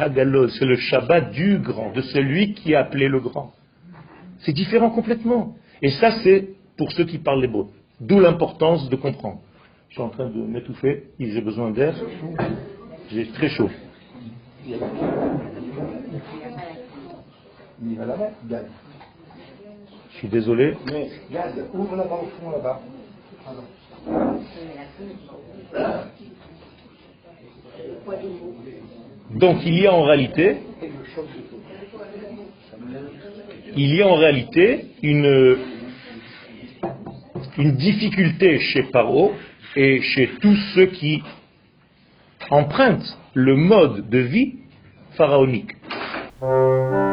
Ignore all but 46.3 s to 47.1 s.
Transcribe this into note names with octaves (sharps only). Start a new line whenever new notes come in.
C3
G3 D4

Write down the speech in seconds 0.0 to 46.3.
Hagalol, c'est le Shabbat du grand, de celui qui a appelé le grand. C'est différent complètement. Et ça, c'est pour ceux qui parlent l'hébreu. D'où l'importance de comprendre. Je suis en train de m'étouffer, j'ai besoin d'air, j'ai très chaud. Je suis désolé. Mais, ouvre là-bas au fond, là-bas. Donc il y a en réalité, il y a en réalité une, une difficulté chez Paro et chez tous ceux qui empruntent le mode de vie pharaonique.